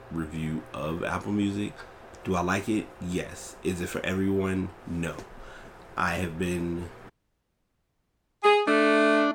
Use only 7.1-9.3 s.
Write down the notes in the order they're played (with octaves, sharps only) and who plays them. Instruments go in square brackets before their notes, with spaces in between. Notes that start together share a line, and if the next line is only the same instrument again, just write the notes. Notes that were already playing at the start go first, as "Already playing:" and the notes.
[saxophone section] G#4
[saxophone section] A3 [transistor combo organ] D4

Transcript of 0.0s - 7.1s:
review of Apple Music. Do I like it? Yes. Is it for everyone? No. I have been